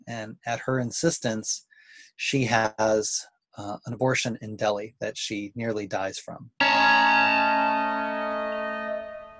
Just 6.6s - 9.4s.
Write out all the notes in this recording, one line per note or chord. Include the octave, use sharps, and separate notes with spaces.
A3 C#4 D#5 A5 A#5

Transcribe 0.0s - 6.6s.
And at her insistence, she has uh, an abortion in Delhi that she nearly dies from.